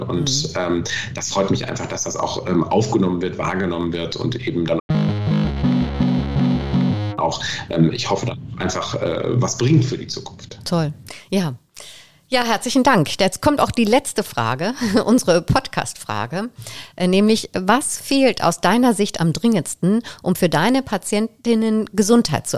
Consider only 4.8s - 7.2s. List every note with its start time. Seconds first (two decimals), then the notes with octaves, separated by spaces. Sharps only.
4.90 D#3 G#3
5.08 G#2
5.27 D#3 G#3
5.44 C#2
5.63 C#3 F#3 B3
5.81 C#2
6.00 C#3 F#3 B3
6.18 C#2
6.36 C#3 F#3 B3
6.54 C#2
6.73 C#3 F#3 B3
6.91 G#2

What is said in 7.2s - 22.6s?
auch, ähm, ich hoffe, dann einfach äh, was bringt für die Zukunft. Toll. Ja, ja, herzlichen Dank. Jetzt kommt auch die letzte Frage, unsere Podcast-Frage, äh, nämlich was fehlt aus deiner Sicht am dringendsten, um für deine Patientinnen Gesundheit zu